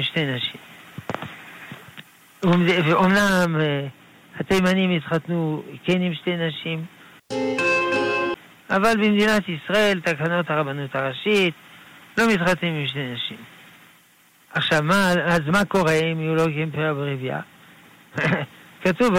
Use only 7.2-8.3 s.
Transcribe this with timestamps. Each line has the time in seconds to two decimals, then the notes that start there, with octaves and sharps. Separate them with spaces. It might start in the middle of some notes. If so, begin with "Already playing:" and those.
7.30 C4 G#4 A4
7.58 F3 C#4 C5
7.92 C#4 F4 G#4 C5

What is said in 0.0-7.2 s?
שתי נשים. ואומנם אה, התימנים התחתנו כן עם שתי נשים,